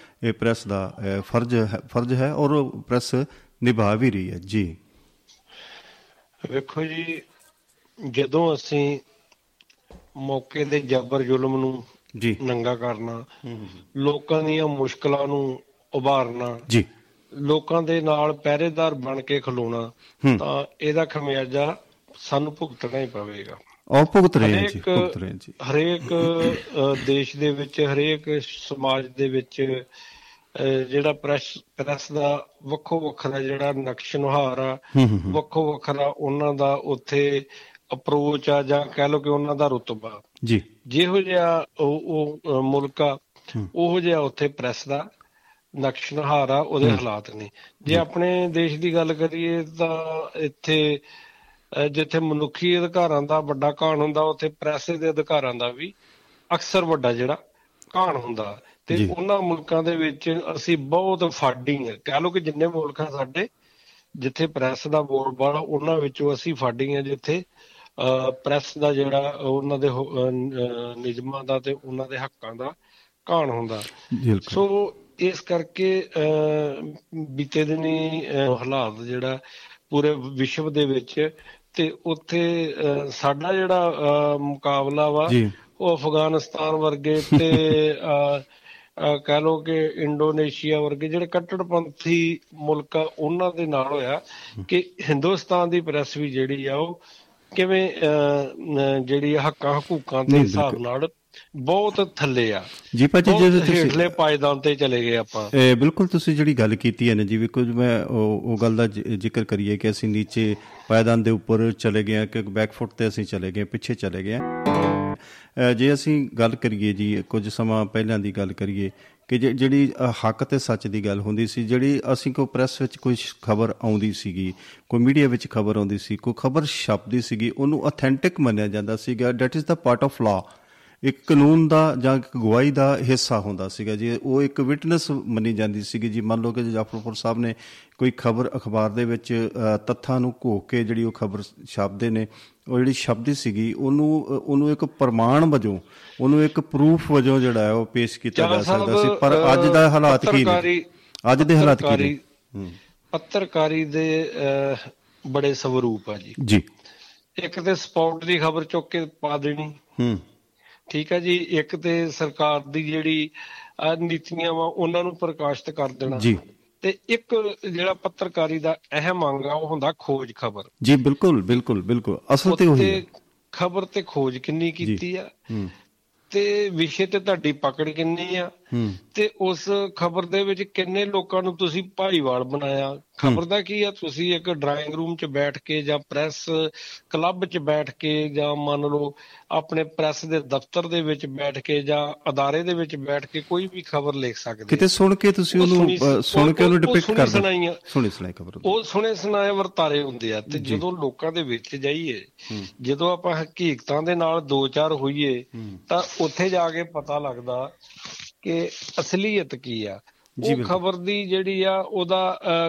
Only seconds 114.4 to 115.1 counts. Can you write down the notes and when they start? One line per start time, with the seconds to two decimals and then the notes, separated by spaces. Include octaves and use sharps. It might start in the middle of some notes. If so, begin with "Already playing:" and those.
Already playing: E3 B3 F#4 B4
114.66 G2 D3
114.74 E3
114.82 D3